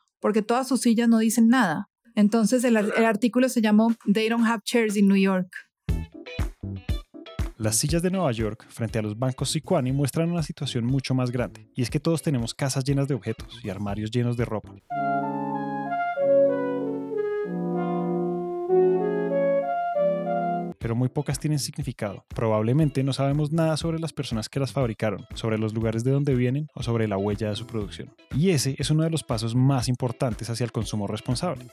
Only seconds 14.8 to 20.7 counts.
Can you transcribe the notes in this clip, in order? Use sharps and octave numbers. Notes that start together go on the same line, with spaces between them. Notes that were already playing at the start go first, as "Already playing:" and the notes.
D3 G#3 C#4 F5
A5
G#5
F5
C#3 F#3 A3 C#5
B4
A4
G#4
F3 B3 D4
F4
F4
F3 A3 C#4 F#4
G#4
C#5
F5
F3 G#3 B3 D5
F5